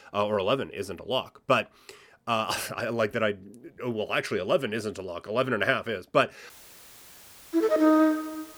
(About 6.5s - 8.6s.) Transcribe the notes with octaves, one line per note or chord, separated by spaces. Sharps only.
E4
A4
D#5
D#4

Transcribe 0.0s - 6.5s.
uh, or 11 isn't a lock, but uh, I like that I, well, actually 11 isn't a lock. 11 and a half is, but,